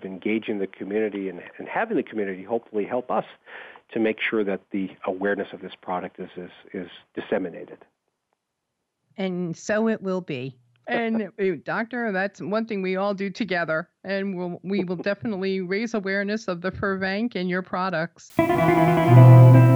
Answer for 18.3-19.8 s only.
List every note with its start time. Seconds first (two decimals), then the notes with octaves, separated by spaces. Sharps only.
18.39 E4
18.49 F4
18.56 E3 E4
18.68 F4
18.77 E4
18.88 F4
18.97 E4
19.05 B2 F4
19.16 C4 E4
19.54 C4 E4